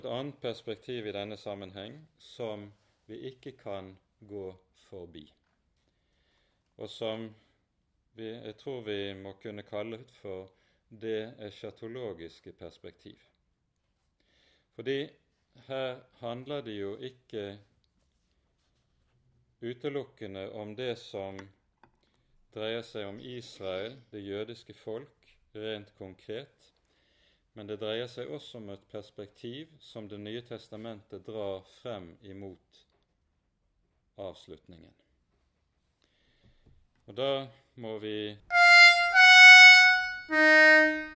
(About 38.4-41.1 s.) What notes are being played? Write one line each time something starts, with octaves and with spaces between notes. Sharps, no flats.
F5
F#5
D#4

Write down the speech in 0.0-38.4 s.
et annet perspektiv i denne sammenheng som vi ikke kan gå forbi og som vi, jeg tror vi må kunne kalle ut for det eschatologiske perspektiv. Fordi her handler det jo ikke utelukkende om det som dreier seg om Israel, det jødiske folk, rent konkret, men det dreier seg også om et perspektiv som Det nye testamentet drar frem imot avslutningen. Og Da må vi